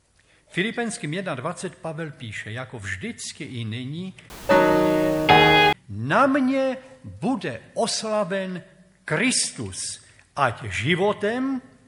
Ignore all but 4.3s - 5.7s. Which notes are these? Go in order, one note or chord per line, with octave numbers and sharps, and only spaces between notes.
D#3 F#3 D#4 C#5 A5
D#2 D#3 G#4 F#5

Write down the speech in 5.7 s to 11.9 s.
na mě bude oslaven Kristus, ať životem,